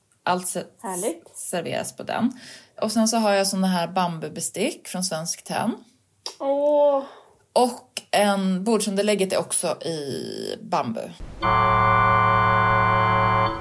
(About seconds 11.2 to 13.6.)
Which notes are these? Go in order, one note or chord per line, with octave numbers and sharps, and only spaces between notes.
A2 F#3 C6 D6 F#6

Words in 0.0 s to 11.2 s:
Allt Härligt. serveras på den. Och sen så har jag såna här bambubestick från Svensk Tenn. Åh, Och en bordsunderlägget är också i bambu,